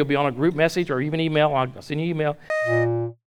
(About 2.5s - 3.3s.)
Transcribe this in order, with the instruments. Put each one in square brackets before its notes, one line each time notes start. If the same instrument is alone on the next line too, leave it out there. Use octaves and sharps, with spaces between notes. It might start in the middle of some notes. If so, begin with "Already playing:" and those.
Already playing: [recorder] D#5
[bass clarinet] A#2